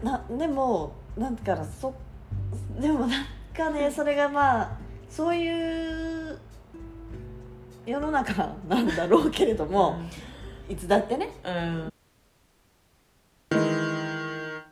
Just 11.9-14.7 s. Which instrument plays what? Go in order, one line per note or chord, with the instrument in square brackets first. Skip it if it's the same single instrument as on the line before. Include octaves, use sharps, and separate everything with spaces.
[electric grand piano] D#3 [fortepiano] E3 G#3